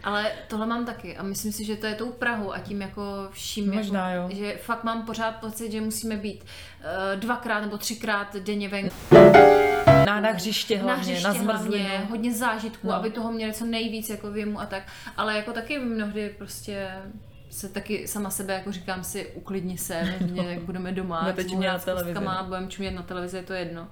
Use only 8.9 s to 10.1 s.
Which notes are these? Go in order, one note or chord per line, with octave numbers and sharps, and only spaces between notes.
D3 F3 F#3 G#3 D5 E5
D4 G4 G#4 F5 F#5
C#2 E5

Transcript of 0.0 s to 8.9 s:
Ale tohle mám taky a myslím si, že to je tou Prahu a tím jako vším, Možná, jako, jo. že fakt mám pořád pocit, že musíme být uh, dvakrát nebo třikrát denně venku.